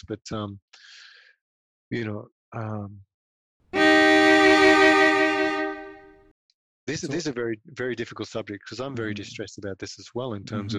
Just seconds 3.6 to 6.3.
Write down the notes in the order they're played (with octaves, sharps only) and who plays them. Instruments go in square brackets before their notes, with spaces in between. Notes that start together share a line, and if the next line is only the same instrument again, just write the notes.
[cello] D#4 G4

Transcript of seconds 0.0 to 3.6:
But um, you know. Um,